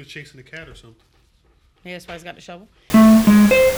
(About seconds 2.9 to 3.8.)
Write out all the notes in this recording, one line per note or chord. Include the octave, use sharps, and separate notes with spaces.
A3
G#3
C5